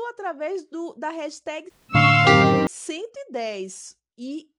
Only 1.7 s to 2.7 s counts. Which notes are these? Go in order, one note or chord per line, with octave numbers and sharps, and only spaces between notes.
A2 D3 D4 F5 C6 C#6 E6
F#2 D#3 C4 G4